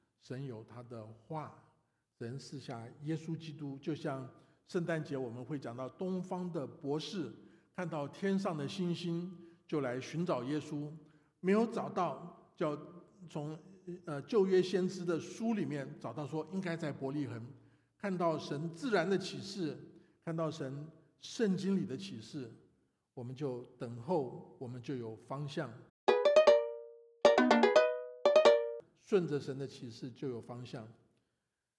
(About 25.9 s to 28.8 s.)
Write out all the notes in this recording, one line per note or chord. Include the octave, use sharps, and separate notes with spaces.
G#4 B4
D5
D#5
A#4 D5
A#4 D5
B3 D#4
A#3 D4
G#4 B4
B4 D#5
D5
D#5
A#4 D5